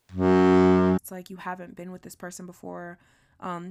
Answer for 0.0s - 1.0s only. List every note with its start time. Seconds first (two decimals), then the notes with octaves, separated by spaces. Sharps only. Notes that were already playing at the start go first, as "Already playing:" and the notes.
0.12 F#2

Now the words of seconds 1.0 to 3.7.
it's like you haven't been with this person before. Um,